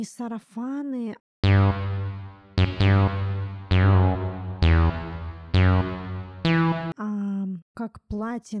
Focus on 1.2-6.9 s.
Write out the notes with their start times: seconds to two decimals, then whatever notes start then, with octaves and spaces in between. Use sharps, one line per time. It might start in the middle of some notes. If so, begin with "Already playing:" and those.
1.44 G2
2.58 F#2
2.80 G2
3.71 F#2
3.83 G2
3.94 F#2
4.62 E2
5.54 F#2
6.45 E3